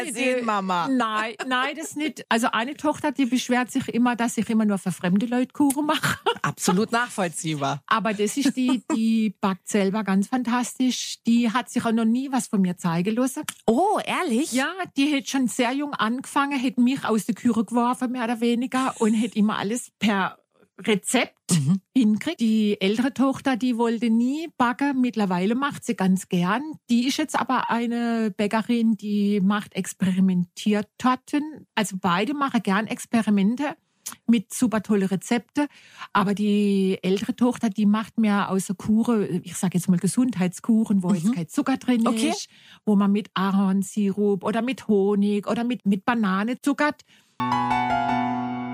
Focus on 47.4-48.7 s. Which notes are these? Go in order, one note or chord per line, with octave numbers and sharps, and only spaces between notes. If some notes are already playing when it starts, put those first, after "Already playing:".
Already playing: B2 A5 C#6
G#5 B5
F#5 A5
F5 G#5
B2 F#5 A5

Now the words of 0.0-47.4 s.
nicht. mehr sehen, Mama. Nein, nein, das nicht. Also eine Tochter, die beschwert sich immer, dass ich immer nur für fremde Leute Kuchen mache. Absolut nachvollziehbar. Aber das ist die, die backt selber ganz fantastisch. Die hat sich auch noch nie was von mir zeigen lassen. Oh, ehrlich? Ja, die hat schon sehr jung angefangen, hat mich aus der Küche geworfen, mehr oder weniger, und hat immer alles per Rezept Mhm. hinkriegt. Die ältere Tochter, die wollte nie backen. Mittlerweile macht sie ganz gern. Die ist jetzt aber eine Bäckerin, die macht Experimentiertorten. Also beide machen gern Experimente mit super tolle Rezepte. Aber die ältere Tochter, die macht mehr außer Kuchen, ich sage jetzt mal Gesundheitskuchen, wo jetzt kein Zucker drin Okay. ist, wo man mit Ahornsirup oder mit Honig oder mit, mit Banane zuckert.